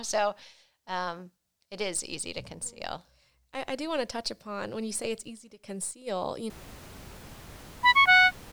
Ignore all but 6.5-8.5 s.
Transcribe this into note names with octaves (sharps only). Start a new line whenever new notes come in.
B5
C#6
F#5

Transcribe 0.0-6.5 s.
So um, it is easy to conceal. I, I do want to touch upon when you say it's easy to conceal, you